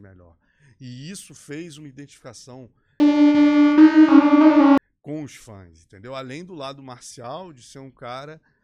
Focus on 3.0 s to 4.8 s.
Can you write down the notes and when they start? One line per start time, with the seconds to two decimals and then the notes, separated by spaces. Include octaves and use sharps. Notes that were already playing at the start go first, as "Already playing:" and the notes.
Already playing: D4
3.35 D4
3.78 D#4
4.08 C#4
4.18 D4
4.41 D#4
4.50 D4
4.60 C#4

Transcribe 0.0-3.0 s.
melhor. E isso fez uma identificação